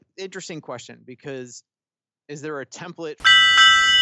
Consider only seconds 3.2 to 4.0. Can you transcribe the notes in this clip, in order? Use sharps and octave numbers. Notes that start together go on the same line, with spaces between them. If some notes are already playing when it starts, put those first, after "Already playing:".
E6 G6 B6 F#7
E6 G6 B6 F#7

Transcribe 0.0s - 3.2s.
interesting question because is there a template